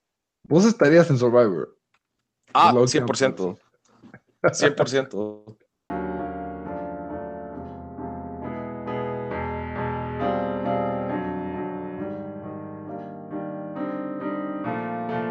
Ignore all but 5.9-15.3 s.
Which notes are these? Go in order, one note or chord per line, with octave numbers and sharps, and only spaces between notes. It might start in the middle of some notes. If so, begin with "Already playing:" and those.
Already playing: D#2 D3 F#3 A#3 C#4
D#2 D3 F#3 A#3 C#4
F#2 D3 F3 A3 D4
F#2 D3 F3 A3 D4
E2 C3 F3 G#3
E2 C3 F3 G#3
B2 G#3 B3 E4 G#4
B2 G#3 B3 E4 G#4
E2 B2 G#3
E2 B2 G#3
B2 G3 C4 F4 G#4
B2 G3 C4 F4 G#4
F2 D3 F#3
F2 D3 F#3
G#2 D#3 G3
G#2 D#3 G3
D#3 G3 A#3 D4
D#3 G3 A#3 D4
D3 G3 C4 D#4
D3 G3 C4 D#4
A#2 F3 A3
A#2 F3 A3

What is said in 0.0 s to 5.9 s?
Vos estarías en Survivor. Ah, 100%. 100%.